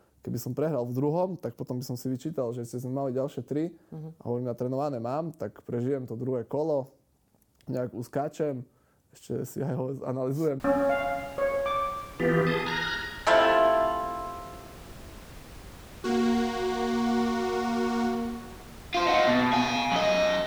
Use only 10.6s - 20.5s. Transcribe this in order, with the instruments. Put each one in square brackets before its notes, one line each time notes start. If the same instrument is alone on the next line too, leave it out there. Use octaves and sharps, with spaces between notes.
[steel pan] C#4
F5
C#5
D6
[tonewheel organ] E3 B3 F4 G4
G#4 A5 D#6
A#5 F6 F#6 G#6 A#6
[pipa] C3 A3 E4 F4
[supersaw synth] A#3 F#4
[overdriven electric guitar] F4 C5
D#4 F#4
B2
F5 G#5
F#2 D#5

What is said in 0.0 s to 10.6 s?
keby som prehral v druhom, tak potom by som si vyčítal, že ste sme mali ďalšie tri. A hovorím, ja trénované mám, tak prežijem to druhé kolo, nejak uskáčem, ešte si aj ho analizujem,